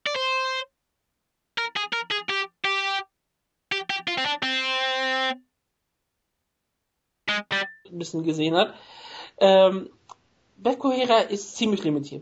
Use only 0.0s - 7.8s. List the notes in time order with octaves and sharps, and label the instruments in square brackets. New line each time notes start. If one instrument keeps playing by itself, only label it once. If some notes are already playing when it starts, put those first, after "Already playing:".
[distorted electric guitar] D5
C5
A#4
G#4
A#4
G#4
G4
G4
G4
G4
F4
C4
D4
C4
G#3
G3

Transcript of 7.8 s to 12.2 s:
ein bisschen gesehen hat. Ähm, Beth Kohera ist ziemlich limitiert.